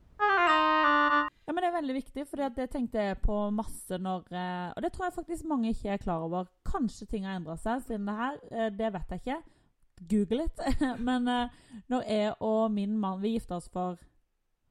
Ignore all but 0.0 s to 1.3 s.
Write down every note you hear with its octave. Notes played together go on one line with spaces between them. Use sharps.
G#4
G4
F4
D#4 C6 D#6 A#6 F7
D4
D4